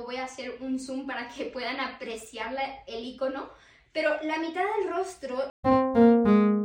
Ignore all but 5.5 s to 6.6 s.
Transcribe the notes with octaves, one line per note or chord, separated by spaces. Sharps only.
C4
A#3
G#3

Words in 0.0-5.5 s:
voy a hacer un zoom para que puedan apreciar el icono, pero la mitad del rostro